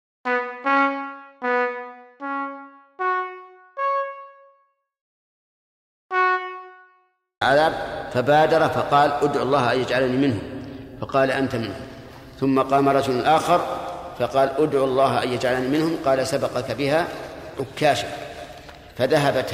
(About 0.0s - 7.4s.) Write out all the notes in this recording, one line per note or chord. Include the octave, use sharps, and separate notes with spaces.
B3
C#4
B3
C#4
F#4
C#5
F#4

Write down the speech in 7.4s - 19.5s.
عذاب فبادر فقال ادعو الله أن يجعلني منهم. فقال أنت منهم. ثم قام رجل آخر فقال ادعو الله أن يجعلني منهم. قال سبقك بها عكاشة. فذهبت